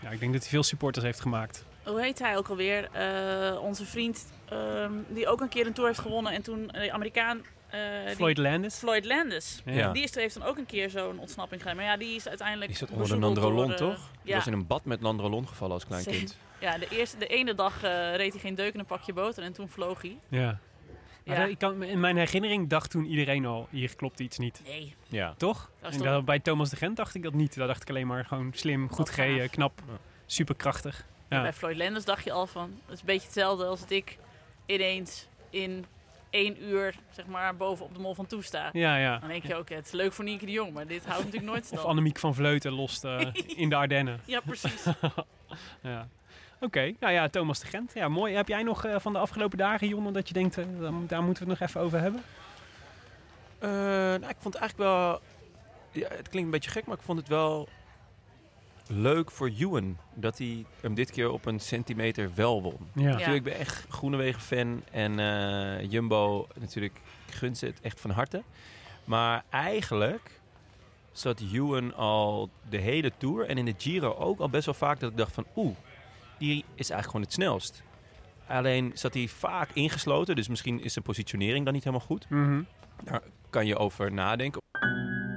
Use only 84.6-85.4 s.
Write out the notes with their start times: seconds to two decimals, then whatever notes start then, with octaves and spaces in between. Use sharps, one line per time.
84.75 G6
84.82 C2 B2 G3 F#6 G#6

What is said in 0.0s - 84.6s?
ja, ik denk dat hij veel supporters heeft gemaakt. Hoe heet hij ook alweer? Eh, onze vriend ehm, die ook een keer een tour heeft gewonnen. En toen eh, de Amerikaan... eh, die- Floyd Landis. Floyd Landis. Ja. Die is, heeft dan ook een keer zo'n ontsnapping gedaan. Maar ja, die is uiteindelijk... Die zat onder de bezoedeld Nandrolon, door, toch? Die was in een bad met Nandrolon gevallen als klein kind. ja de, eerste, de ene dag eh, reed hij geen deuk in een pakje boter en toen vloog hij. Ja. Ja. Maar ik kan, in mijn herinnering dacht toen iedereen al, hier klopt iets niet. Nee, Ja. Toch? En toch- dat- bij Thomas de Gent dacht ik dat niet. Daar dacht ik alleen maar gewoon slim, goed gereden, knap, Ja. superkrachtig. Ja. Bij Floyd Landers dacht je al van, het is een beetje hetzelfde als dat ik ineens in één uur zeg maar boven op de mol van toe sta. Ja, ja. Dan denk je ook, het is leuk voor Nienke de Jong, maar dit houdt natuurlijk nooit Of stand. Annemiek van Vleuten lost eh, in de Ardennen. Ja, precies. Ja. Oké, nou ja, Thomas de Gent. Ja, mooi. Heb jij nog eh, van de afgelopen dagen, Jonne, dat je denkt, eh, daar, moeten we het nog even over hebben? Eh, nou, ik vond het eigenlijk wel... Ja, het klinkt een beetje gek, maar ik vond het wel leuk voor Ewan. Dat hij hem dit keer op een centimeter wel won. Ja. Ja. Natuurlijk, ik ben echt Groenewegen-fan. En eh, Jumbo, natuurlijk, ik gun ze het echt van harte. Maar eigenlijk zat Ewan al de hele Tour en in de Giro ook al best wel vaak dat ik dacht van... Oeh, die is eigenlijk gewoon het snelst. Alleen zat hij vaak ingesloten, dus misschien is zijn positionering dan niet helemaal goed. Mhm. Daar kan je over nadenken.